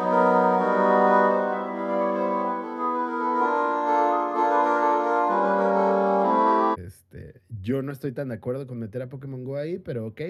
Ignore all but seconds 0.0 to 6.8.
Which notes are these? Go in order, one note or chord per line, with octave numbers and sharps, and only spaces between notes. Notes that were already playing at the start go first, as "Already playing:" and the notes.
Already playing: F#3 B3 D#4
A#4
G3 B3 D#4 F#4
B4
C5
G3 B3 E4 E5
F5
D5
C#5
C5
C#5
B3 E4 B4
A4
G#4
B4
A#4
A4
A#4
A#3 D4 F4
A4
G#4
A#3 D4 F4 A4
B4
A#4
A4
A#4
G3 A#3 C#4 B4
B4
A#4
A4
A3 C4 E4
G4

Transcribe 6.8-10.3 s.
Este, yo no estoy tan de acuerdo con meter a Pokémon Go ahí, pero ok,